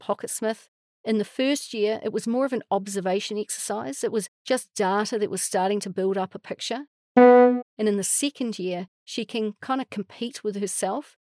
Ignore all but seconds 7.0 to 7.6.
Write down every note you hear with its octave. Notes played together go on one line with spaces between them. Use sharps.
B3